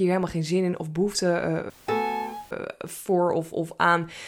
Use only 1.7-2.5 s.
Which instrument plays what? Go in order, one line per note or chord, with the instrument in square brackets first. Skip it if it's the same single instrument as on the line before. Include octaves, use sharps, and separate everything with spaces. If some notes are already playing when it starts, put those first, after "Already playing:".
[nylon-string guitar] A3 B3 F#4 [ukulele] A4 [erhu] G#5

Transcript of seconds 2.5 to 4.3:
voor of, of aan.